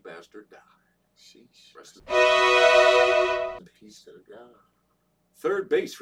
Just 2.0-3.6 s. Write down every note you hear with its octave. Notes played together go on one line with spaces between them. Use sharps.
F#4 B4 D#5 E5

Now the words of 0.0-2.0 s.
Bastard, died. Sheesh. Rest